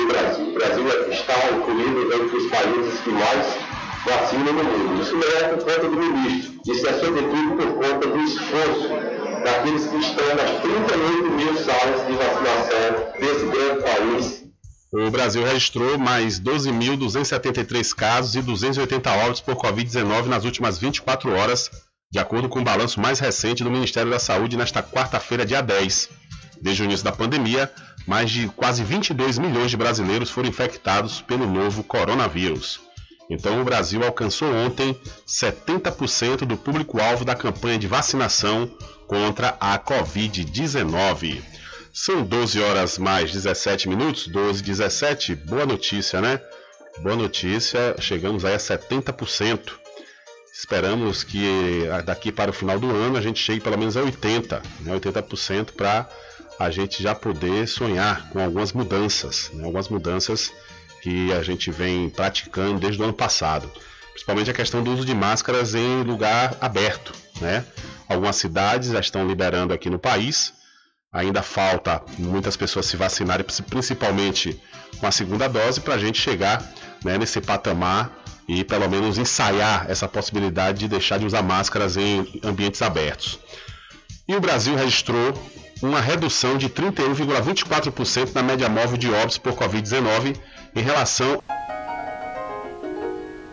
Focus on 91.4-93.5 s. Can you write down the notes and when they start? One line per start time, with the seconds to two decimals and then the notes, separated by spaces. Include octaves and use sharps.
91.49 F5 G#5
91.69 D#5 F#5
91.87 F#5 A#5
91.98 F5
92.06 D#5 F#5
92.21 D#5 F#5
92.35 C5 D#5
92.49 G#4 C5
92.64 F4 G#4
92.83 D#4 F#4
92.96 G#4
93.01 F#4 A#4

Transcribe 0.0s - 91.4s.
do Brasil. O Brasil está incluído entre os países que mais vacinam no mundo. Isso não é por conta do ministro, isso é sobretudo por conta do esforço daqueles que estão nas 38 mil salas de vacinação desse grande país o Brasil registrou mais 12.273 casos e 280 óbitos por Covid-19 nas últimas 24 horas, de acordo com o balanço mais recente do Ministério da Saúde nesta quarta-feira, dia 10. Desde o início da pandemia, mais de quase 22 milhões de brasileiros foram infectados pelo novo coronavírus. Então, o Brasil alcançou ontem 70% do público-alvo da campanha de vacinação contra a Covid-19. São 12 horas mais 17 minutos, 12 17. Boa notícia, né? Boa notícia, chegamos aí a 70%. Esperamos que ah, daqui para o final do ano a gente chegue pelo menos a 80%, né? 80% para a gente já poder sonhar com algumas mudanças, né? algumas mudanças que a gente vem praticando desde o ano passado. Principalmente a questão do uso de máscaras em lugar aberto. Né? Algumas cidades já estão liberando aqui no país Ainda falta muitas pessoas se vacinarem, principalmente com a segunda dose, para a gente chegar né, nesse patamar e pelo menos ensaiar essa possibilidade de deixar de usar máscaras em ambientes abertos. E o Brasil registrou uma redução de 31,24% na média móvel de óbitos por Covid-19 em relação